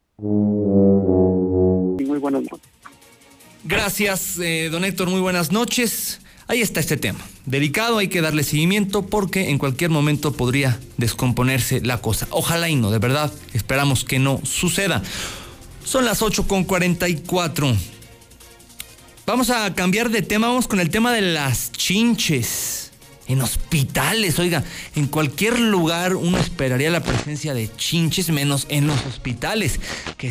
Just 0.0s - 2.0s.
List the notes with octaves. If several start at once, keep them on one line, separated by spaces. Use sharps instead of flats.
G#2
G2
F#2
F#2